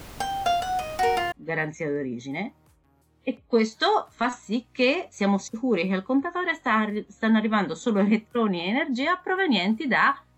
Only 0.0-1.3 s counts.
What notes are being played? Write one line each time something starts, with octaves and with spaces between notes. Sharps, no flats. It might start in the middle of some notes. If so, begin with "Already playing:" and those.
G5
F5
F#5
D#5
F#4 A#4
F4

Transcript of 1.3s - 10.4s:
garanzia d'origine, e questo fa sì che siamo sicuri che al contatore sta, stanno arrivando solo elettroni e energia provenienti da